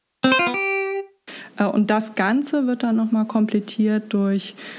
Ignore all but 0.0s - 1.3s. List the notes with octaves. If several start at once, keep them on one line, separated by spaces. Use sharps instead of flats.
C4
C5
F4
B3
G4